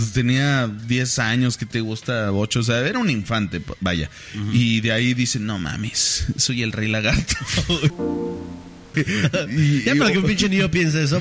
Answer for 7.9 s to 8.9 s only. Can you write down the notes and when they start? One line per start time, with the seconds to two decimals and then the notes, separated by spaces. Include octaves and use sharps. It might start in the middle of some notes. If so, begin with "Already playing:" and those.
Already playing: F3
7.99 F2 A#3 D4
8.16 F2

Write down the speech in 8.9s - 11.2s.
y, Ya para que un pinche niño piense eso.